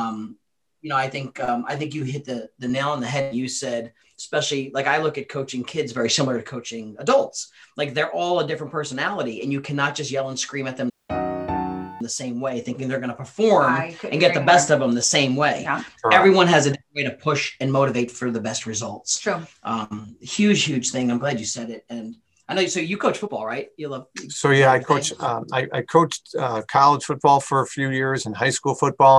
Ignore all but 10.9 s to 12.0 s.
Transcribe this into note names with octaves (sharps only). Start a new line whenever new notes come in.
F#2 D#3 F#3 D#5 F#5
F#2 D#3 F#3 F#5 A5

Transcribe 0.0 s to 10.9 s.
Um, you know, I think um, I think you hit the the nail on the head. You said, especially like I look at coaching kids very similar to coaching adults. Like they're all a different personality, and you cannot just yell and scream at them